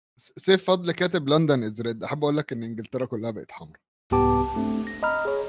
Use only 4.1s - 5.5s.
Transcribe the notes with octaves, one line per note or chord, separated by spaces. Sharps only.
C2 G#2 B3 G4 A5 D6
A3 C4 D4
A#6
D#5 A#5 B5 F6
G#4 C#5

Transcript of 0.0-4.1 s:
سيف فضل كاتب London is red أحب أقول لك إن إنجلترا كلها بقت حمراء.